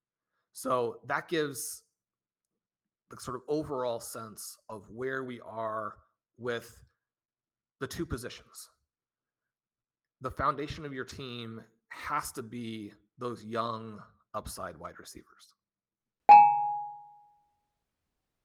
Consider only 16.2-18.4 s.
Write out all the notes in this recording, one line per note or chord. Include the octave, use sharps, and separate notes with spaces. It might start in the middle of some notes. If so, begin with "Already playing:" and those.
G#5 A#5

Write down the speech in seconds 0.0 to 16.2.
So that gives the sort of overall sense of where we are with the two positions. The foundation of your team has to be those young upside wide receivers.